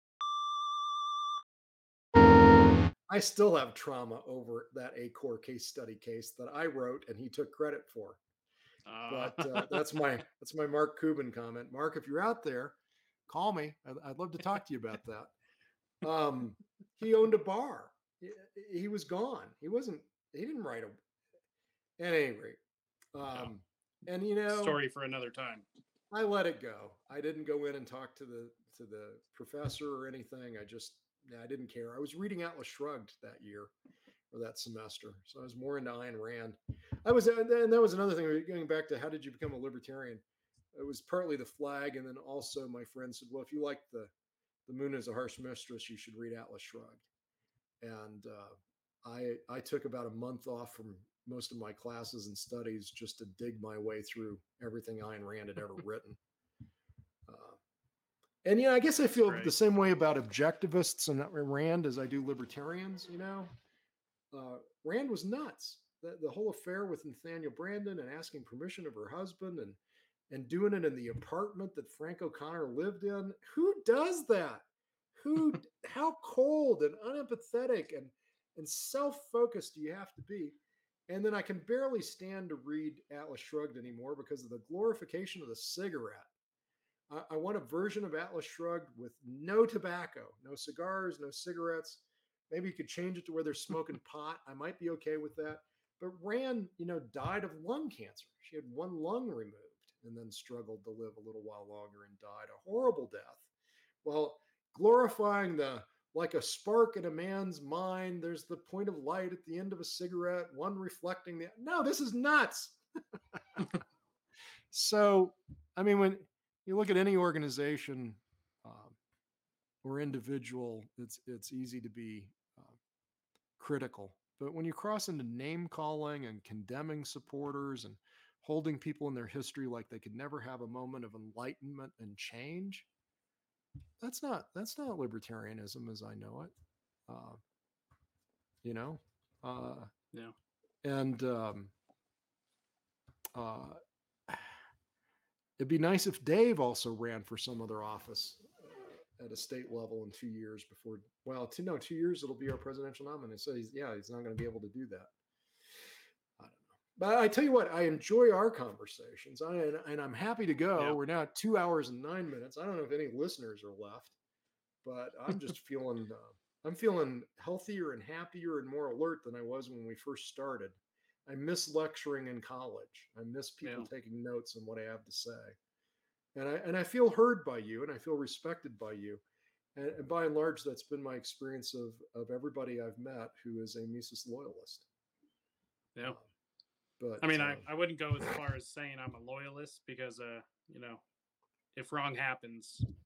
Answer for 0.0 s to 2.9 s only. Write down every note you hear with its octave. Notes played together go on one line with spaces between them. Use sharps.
D6
F1 E2 G2 E3 A#4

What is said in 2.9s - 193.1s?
I still have trauma over that ACORE case study case that I wrote and he took credit for. Uh, But uh, that's my that's my Mark Cuban comment. Mark, if you're out there, call me. I'd, I'd love to talk to you about that. Um, he owned a bar. He, he was gone. He wasn't. He didn't write a. At any rate, um, and you know, story for another time. I let it go. I didn't go in and talk to the to the professor or anything. I just I didn't care. I was reading Atlas Shrugged that year or that semester, so I was more into Ayn Rand. I was, and that was another thing. Going back to how did you become a libertarian? It was partly the flag, and then also my friend said, "Well, if you like the the moon is a harsh mistress, you should read Atlas Shrugged." And uh, I I took about a month off from most of my classes and studies just to dig my way through everything Ayn Rand had ever written. Uh, and yeah, I guess I feel Right. the same way about objectivists and Rand as I do libertarians. You know, uh, Rand was nuts. The, the whole affair with Nathaniel Branden and asking permission of her husband and and doing it in the apartment that Frank O'Connor lived in. Who does that? Who? how cold and unempathetic and and self-focused do you have to be? And then I can barely stand to read Atlas Shrugged anymore because of the glorification of the cigarette. I, I want a version of Atlas Shrugged with no tobacco, no cigars, no cigarettes. Maybe you could change it to where they're smoking pot. I might be okay with that. But Rand, you know, died of lung cancer. She had one lung removed and then struggled to live a little while longer and died a horrible death. Well, glorifying the like a spark in a man's mind, there's the point of light at the end of a cigarette, one reflecting the no, this is nuts. so, I mean, when you look at any organization um, or individual, it's it's easy to be uh, critical. But when you cross into name calling and condemning supporters and holding people in their history like they could never have a moment of enlightenment and change, that's not that's not libertarianism as I know it. Uh, you know, uh, Yeah. and um, uh, it'd be nice if Dave also ran for some other office at a state level in two years before. Well, two no, two years it'll be our presidential nominee. So he's yeah, he's not going to be able to do that. I don't know, but I tell you what, I enjoy our conversations, I, and, and I'm happy to go. Yeah. We're now at two hours and nine minutes. I don't know if any listeners are left, but I'm just feeling. Uh, I'm feeling healthier and happier and more alert than I was when we first started. I miss lecturing in college. I miss people Yeah. taking notes on what I have to say. And I and I feel heard by you and I feel respected by you. And, and by and large, that's been my experience of of everybody I've met who is a Mises loyalist. Yeah. Um, but I mean, uh, I, I wouldn't go as far as saying I'm a loyalist because, uh, you know, if wrong happens,